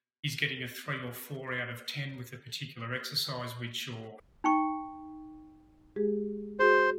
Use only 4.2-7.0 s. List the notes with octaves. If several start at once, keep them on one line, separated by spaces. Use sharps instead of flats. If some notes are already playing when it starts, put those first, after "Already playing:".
D#4 G5 C#6
G#3 G4 G#4
F#4 G#4 C5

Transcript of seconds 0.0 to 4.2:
is getting a three or four out of 10 with a particular exercise which you're